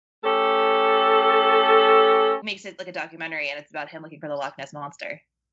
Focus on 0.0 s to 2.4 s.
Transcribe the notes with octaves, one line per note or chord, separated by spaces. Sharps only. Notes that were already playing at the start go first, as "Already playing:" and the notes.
A3 C#4 G4 A4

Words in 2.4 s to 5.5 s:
makes it like a documentary, and it's about him looking for the Loch Ness monster.